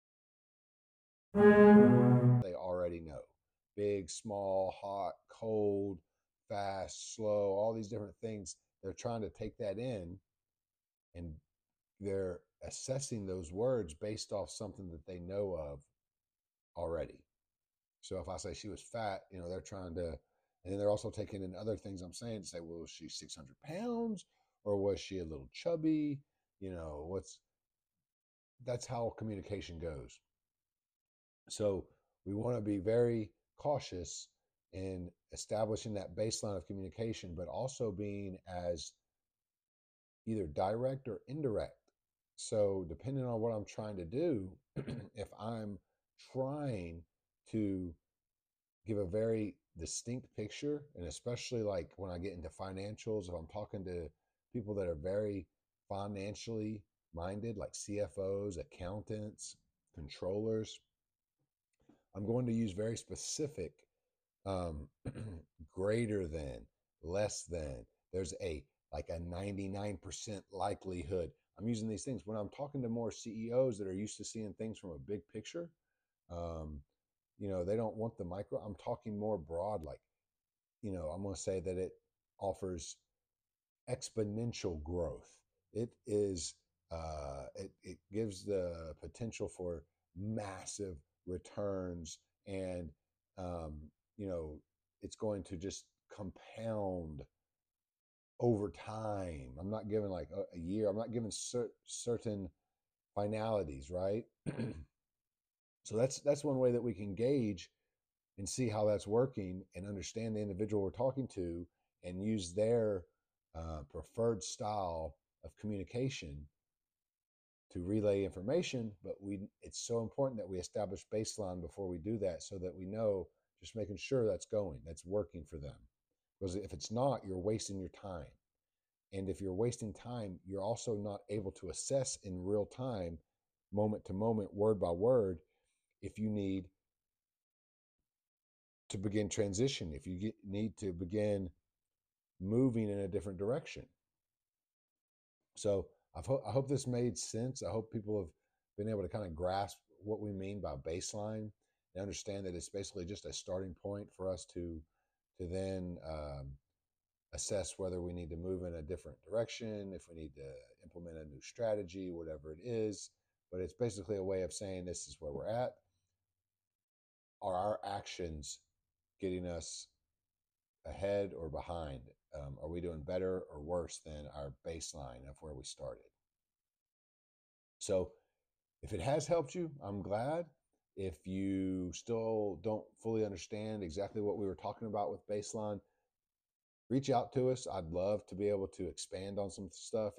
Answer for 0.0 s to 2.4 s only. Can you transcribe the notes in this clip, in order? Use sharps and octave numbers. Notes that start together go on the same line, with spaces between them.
G#3
B2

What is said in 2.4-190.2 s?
they already know. Big, small, hot, cold, fast, slow, all these different things. They're trying to take that in and they're assessing those words based off something that they know of already. So if I say she was fat, you know, they're trying to, and then they're also taking in other things I'm saying to say, well, was she 600 pounds or was she a little chubby? You know, what's, that's how communication goes. So we want to be very cautious in establishing that baseline of communication, but also being as either direct or indirect. So depending on what I'm trying to do, if I'm trying to give a very distinct picture and especially like when i get into financials if i'm talking to people that are very financially minded like cfos accountants controllers i'm going to use very specific um, greater than less than. There's a like a 99% likelihood i'm using these things when i'm talking to more ceos that are used to seeing things from a big picture um, you know, they don't want the micro. I'm talking more broad, like, you know, I'm going to say that it offers exponential growth. It is, uh, it, it gives the potential for massive returns and, um, you know, it's going to just compound over time. I'm not giving like a, a year. I'm not giving cer- certain finalities, right? So that's that's one way that we can gauge and see how that's working and understand the individual we're talking to and use their uh, preferred style of communication to relay information. But we it's so important that we establish baseline before we do that so that we know just making sure that's going, that's working for them. Because if it's not, you're wasting your time. And if you're wasting time, you're also not able to assess in real time, moment to moment, word by word, if you need to begin transition, if you get, need to begin moving in a different direction. So i ho- I hope this made sense. I hope people have been able to kind of grasp what we mean by baseline and understand that it's basically just a starting point for us to to then um, assess whether we need to move in a different direction, if we need to implement a new strategy, whatever it is. But it's basically a way of saying this is where we're at are our actions getting us ahead or behind? Um, are we doing better or worse than our baseline of where we started? So, if it has helped you, I'm glad. If you still don't fully understand exactly what we were talking about with baseline, reach out to us. I'd love to be able to expand on some stuff